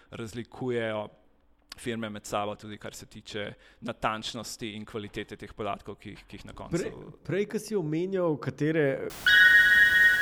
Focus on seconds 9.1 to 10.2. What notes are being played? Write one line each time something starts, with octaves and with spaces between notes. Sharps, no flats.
F#6 G#6 A#6